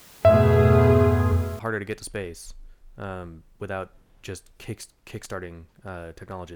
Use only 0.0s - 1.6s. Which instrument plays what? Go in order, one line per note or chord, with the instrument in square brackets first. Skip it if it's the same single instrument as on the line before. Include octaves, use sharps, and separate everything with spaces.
[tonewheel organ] F2 G#2 [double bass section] B2 A3 B3 [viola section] G#4 [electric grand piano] E5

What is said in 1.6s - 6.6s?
harder to get to space um, without just kick kickstarting uh, technology